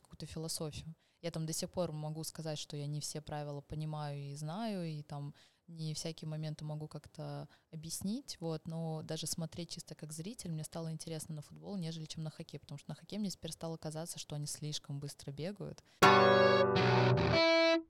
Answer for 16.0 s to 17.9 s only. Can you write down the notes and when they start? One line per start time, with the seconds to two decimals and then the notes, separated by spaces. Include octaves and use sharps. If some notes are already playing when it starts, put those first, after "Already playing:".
16.03 G2 B2 G3 C#5
16.76 B1 F#3
17.17 E2 A#2
17.32 E4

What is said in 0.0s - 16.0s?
какую-то философию. Я там до сих пор могу сказать, что я не все правила понимаю и знаю, и там не всякие моменты могу как-то объяснить, вот, но даже смотреть чисто как зритель мне стало интересно на футбол, нежели чем на хоккей, потому что на хоккей мне теперь стало казаться, что они слишком быстро бегают,